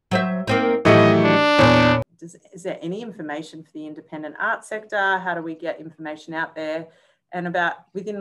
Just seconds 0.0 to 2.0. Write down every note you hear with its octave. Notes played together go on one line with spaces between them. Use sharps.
F#3 C5 E5
A#3 C4 D#4
A2 D#3 E3 F#3 A3 G4 D#5
D4
E2 A#2 C#5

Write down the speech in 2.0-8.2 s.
does, is there any information for the independent art sector? How do we get information out there?" And about within